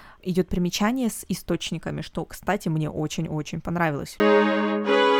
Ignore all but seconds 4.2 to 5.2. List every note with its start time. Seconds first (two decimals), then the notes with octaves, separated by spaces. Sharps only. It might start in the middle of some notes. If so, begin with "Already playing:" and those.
Already playing: G#3 D#4 G#4 C#5
4.85 C#4 G#4 B4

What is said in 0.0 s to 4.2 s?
идет примечание с источниками, что, кстати, мне очень-очень понравилось.